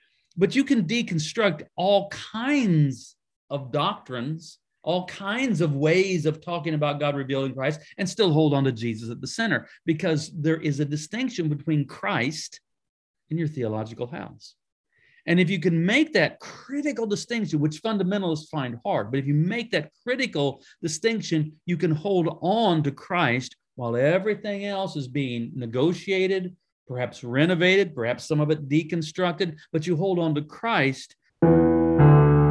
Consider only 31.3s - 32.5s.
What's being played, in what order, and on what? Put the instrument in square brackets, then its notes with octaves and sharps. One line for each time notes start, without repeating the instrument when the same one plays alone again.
[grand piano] E2 E3
D2 D3